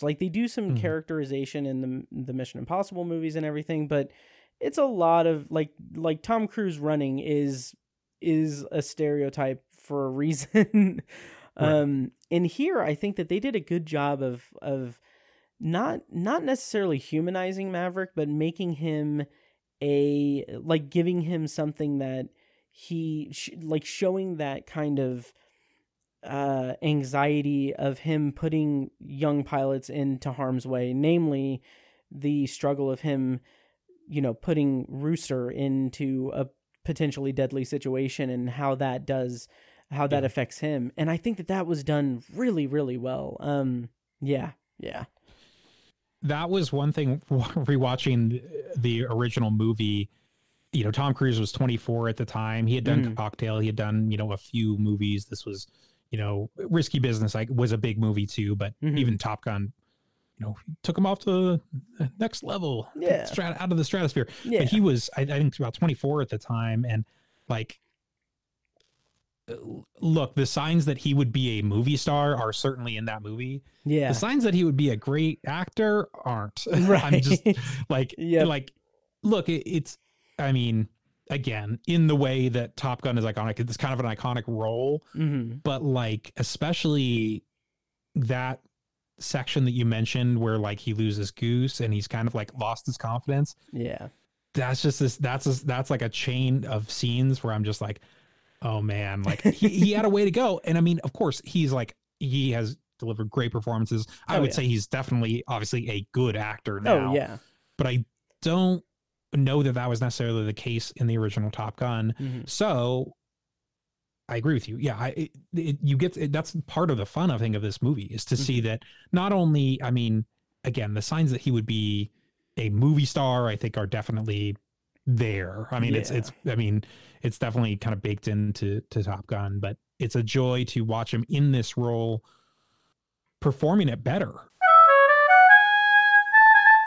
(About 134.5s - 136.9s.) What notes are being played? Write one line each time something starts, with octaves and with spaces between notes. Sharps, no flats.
F#5
E5
C#5
D5
F#5
G#5
A5
G#5
A5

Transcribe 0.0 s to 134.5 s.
Like they do some Mhm. characterization in the the Mission Impossible movies and everything, but it's a lot of like like Tom Cruise running is is a stereotype for a reason. um and here I think that they did a good job of of not not necessarily humanizing Maverick, but making him a like giving him something that he sh- like showing that kind of uh anxiety of him putting young pilots into harm's way, namely the struggle of him, you know, putting Rooster into a potentially deadly situation and how that does how that affects him. And I think that that was done really really well. Um yeah, yeah. That was one thing rewatching the original movie you know tom cruise was 24 at the time he had done Mhm. cocktail he had done you know a few movies this was you know risky business like was a big movie too but Mhm. even top gun you know took him off to the next level Yeah. strat- out of the stratosphere Yeah. but he was I, I think about 24 at the time and like look the signs that he would be a movie star are certainly in that movie Yeah. the signs that he would be a great actor aren't. Right. I'm just like, Yep. like, look, it, it's, I mean, again, in the way that Top Gun is iconic, it's kind of an iconic role, hmm but like, especially that section that you mentioned where like he loses Goose and he's kind of like lost his confidence. Yeah. That's just this, that's, a, that's like a chain of scenes where I'm just like, oh man, like he, he had a way to go. And I mean, of course, he's like, he has delivered great performances. I Oh, would yeah. say he's definitely, obviously, a good actor now. Oh yeah. But I don't know that that was necessarily the case in the original Top Gun. Mhm. So I agree with you. Yeah, I, it, it, you get it, that's part of the fun I think of this movie is to Mm-hmm. see that not only, I mean, again, the signs that he would be a movie star, I think, are definitely there. I mean, it's Yeah. it's I mean, it's definitely kind of baked into to Top Gun, but it's a joy to watch him in this role performing it better.